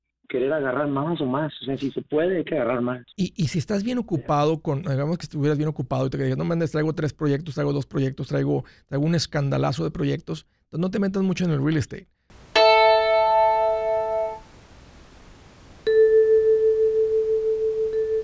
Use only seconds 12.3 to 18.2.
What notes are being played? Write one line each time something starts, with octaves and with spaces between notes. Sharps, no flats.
A4 E5
A4
A4